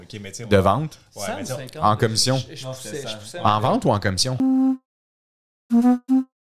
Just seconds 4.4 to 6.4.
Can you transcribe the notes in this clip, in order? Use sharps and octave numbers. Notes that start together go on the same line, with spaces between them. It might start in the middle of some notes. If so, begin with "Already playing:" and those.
Already playing: C4
A#3
B3
C4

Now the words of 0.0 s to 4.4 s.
OK, mais De moi- vente? Ouais, mais tu sais, 150. En commission? Je, je Non, poussais, je poussais En vente ou en commission?